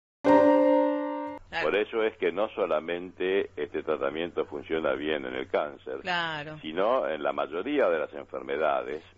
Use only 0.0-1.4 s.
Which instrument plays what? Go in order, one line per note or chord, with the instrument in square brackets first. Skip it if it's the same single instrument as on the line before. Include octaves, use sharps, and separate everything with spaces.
[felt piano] D4 C5 A#5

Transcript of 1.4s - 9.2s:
Por eso es que no solamente este tratamiento funciona bien en el cáncer, sino en la mayoría de las enfermedades,